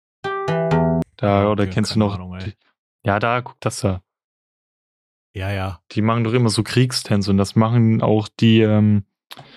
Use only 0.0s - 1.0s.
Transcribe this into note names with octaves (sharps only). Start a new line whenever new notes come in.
G4
E3
E2